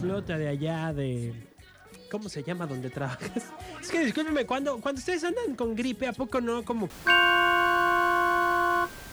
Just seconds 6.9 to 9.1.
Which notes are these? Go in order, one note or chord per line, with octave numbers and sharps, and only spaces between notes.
F4 C#6 F#6 G6 C#7 F7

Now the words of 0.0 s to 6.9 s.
flota de allá de. ¿Cómo se llama donde trabajas? Es que discúlpeme, cuando, cuando ustedes andan con gripe, ¿a poco no? Como